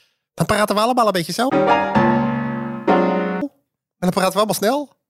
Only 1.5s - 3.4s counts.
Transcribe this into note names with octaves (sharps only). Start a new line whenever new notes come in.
D#3 G3 C#4
A#4 D5 F5 G#5 A#5
C#2 A#2 C#5 A5
F#3 G#3 C4 D4 F4 F#4